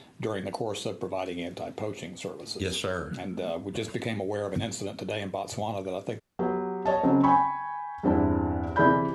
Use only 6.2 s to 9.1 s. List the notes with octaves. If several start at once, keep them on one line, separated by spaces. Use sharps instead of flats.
F#3 B3 G4
C#5 D#5 A5
C#3 F#3 C4
G5 G#5 B5 C#6
E2 G2 C4 D4 E4
C3 E3 G#4 D5 B5 G6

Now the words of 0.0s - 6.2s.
during the course of providing anti-poaching services. Yes, sir. And uh, we just became aware of an incident today in Botswana that I think